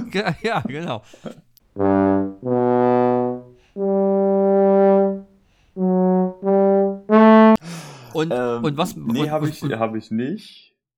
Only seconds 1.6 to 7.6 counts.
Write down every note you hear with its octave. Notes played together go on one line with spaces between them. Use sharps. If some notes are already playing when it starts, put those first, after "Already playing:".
G2
B2
G3
F#3
G3
A3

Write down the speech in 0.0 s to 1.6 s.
ja, genau.